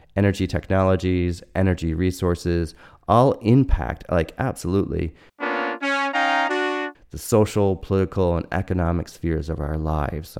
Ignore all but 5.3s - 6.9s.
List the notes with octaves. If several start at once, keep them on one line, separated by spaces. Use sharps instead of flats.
A#3 B3 C#4 D4 F4
C#4
C#4 D#4 F5 G5 A#5
D4 F#4